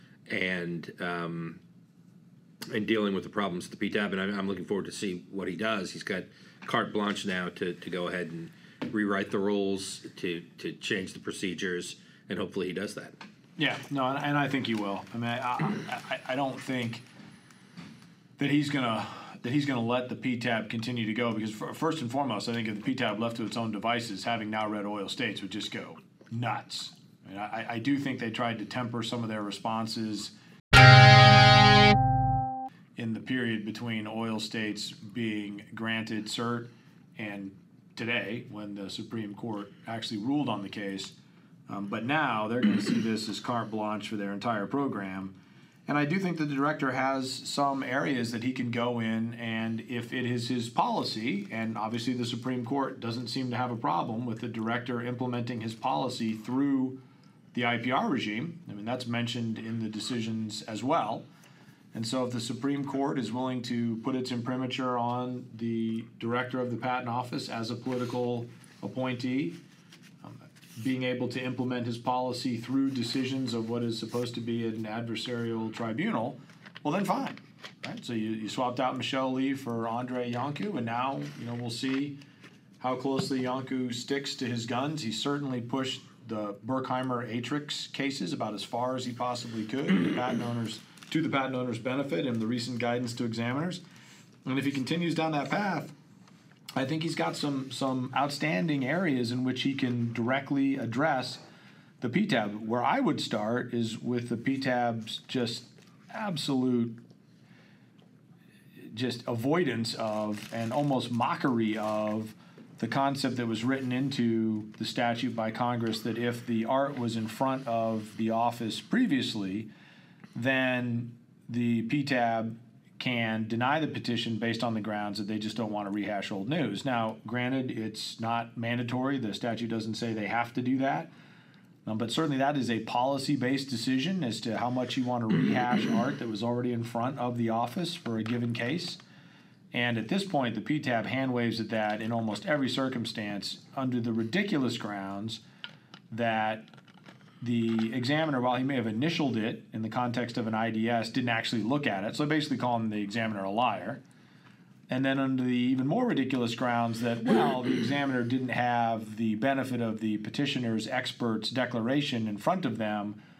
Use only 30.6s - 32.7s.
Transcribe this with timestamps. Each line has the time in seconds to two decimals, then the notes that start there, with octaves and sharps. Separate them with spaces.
30.74 A1 C3 G#3 C4 F6